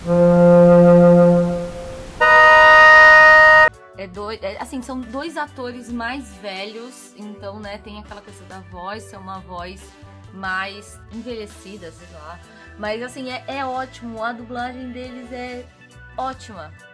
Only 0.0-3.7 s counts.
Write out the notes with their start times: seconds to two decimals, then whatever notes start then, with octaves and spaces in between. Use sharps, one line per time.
0.03 F3
2.21 B4 D#5 A#5